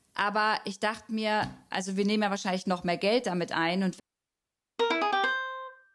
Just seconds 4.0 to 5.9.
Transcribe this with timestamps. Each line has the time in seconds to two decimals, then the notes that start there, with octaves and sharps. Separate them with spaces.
4.79 A#4
4.90 E4
5.01 G#4
5.12 G4
5.23 C5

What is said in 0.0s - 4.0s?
Aber ich dachte mir, also wir nehmen ja wahrscheinlich noch mehr Geld damit ein und